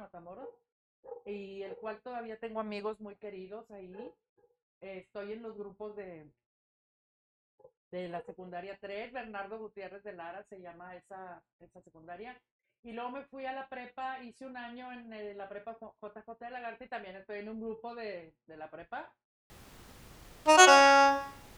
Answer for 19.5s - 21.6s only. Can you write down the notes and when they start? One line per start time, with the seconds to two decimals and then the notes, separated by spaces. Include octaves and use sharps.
20.47 D#4
20.57 F#4
20.67 C#4